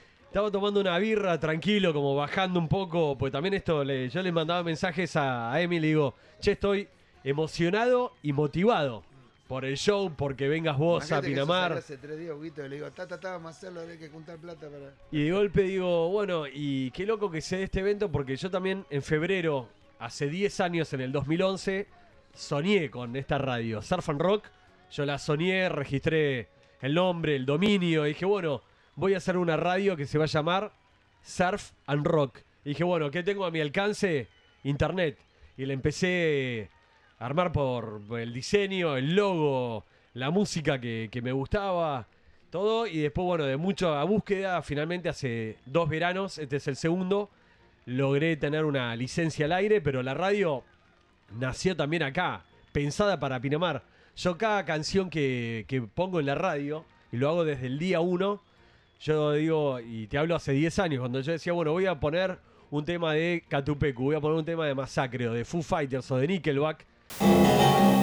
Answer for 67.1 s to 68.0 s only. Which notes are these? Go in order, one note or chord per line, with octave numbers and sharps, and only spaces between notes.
C2 F2 E3
C#3 B3 D#4
F#3 C#4 A#4 G5
C2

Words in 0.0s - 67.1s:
estaba tomando una birra tranquilo, como bajando un poco. Pues también esto, le- yo le mandaba mensajes a, a Emi, le digo, che, estoy emocionado y motivado por el show, porque vengas vos a Imagínate que Pinamar. salió Hace tres días, Huguito, y le digo, ta, ta, ta, vamos a hacerlo, hay que juntar plata para. Y de golpe digo, bueno, y qué loco que se dé este evento, porque yo también en febrero, hace 10 años, en el 2011, soñé con esta radio, Surf and Rock. Yo la soñé, registré el nombre, el dominio, y dije, bueno, voy a hacer una radio que se va a llamar Surf and Rock. Y dije, bueno, ¿qué tengo a mi alcance? Internet. Y le empecé armar por el diseño, el logo, la música que, me gustaba, todo. Y después, bueno, de mucha búsqueda, finalmente hace dos veranos, este es el segundo, logré tener una licencia al aire, pero la radio nació también acá, pensada para Pinamar. Yo cada canción que, que pongo en la radio, y lo hago desde el día uno, yo digo, y te hablo hace 10 años, cuando yo decía, bueno, voy a poner un tema de Catupecu, voy a poner un tema de Masacre, o de Foo Fighters, o de Nickelback,